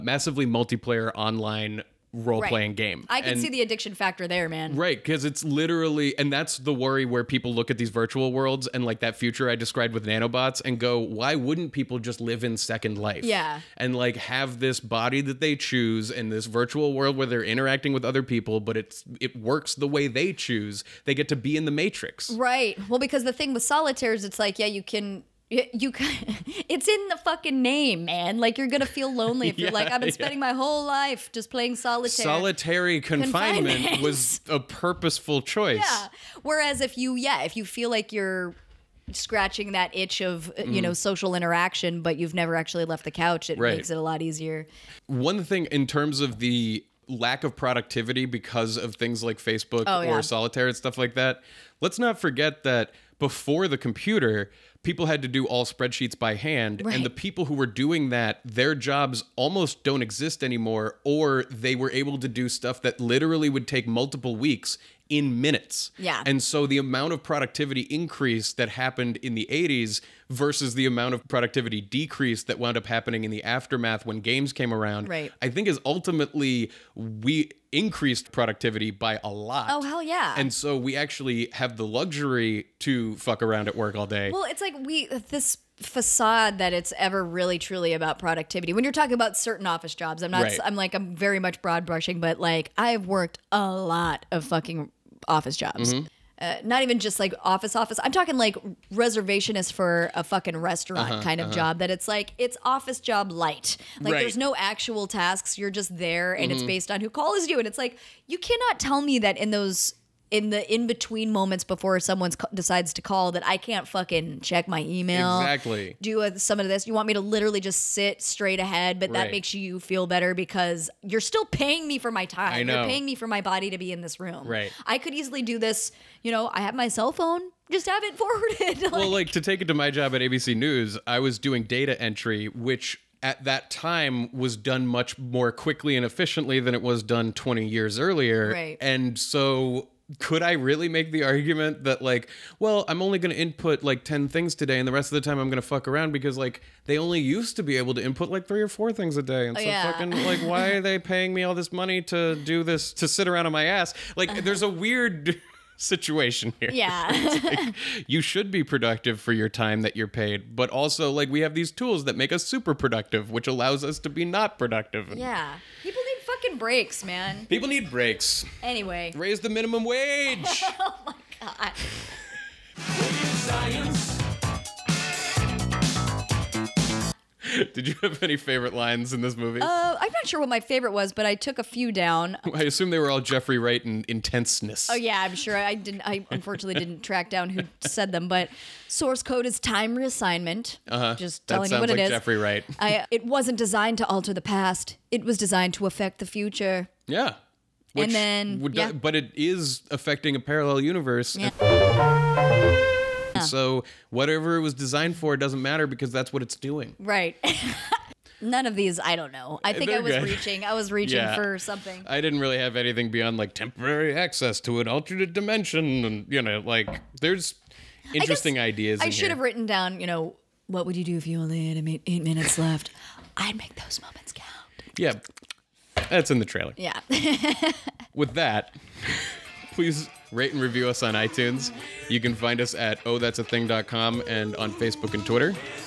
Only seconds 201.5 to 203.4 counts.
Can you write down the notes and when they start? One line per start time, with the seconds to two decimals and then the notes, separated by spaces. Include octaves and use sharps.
201.61 G#2 D5
201.70 F2
201.80 G2
201.90 A#2
201.99 D3 A#4
202.37 D3 C5
202.50 A#2
202.63 F2